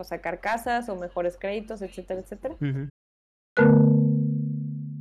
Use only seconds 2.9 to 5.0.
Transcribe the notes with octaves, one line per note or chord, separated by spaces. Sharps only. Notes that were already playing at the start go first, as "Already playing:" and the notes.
D3 A3 B3 A#4 B4 F#6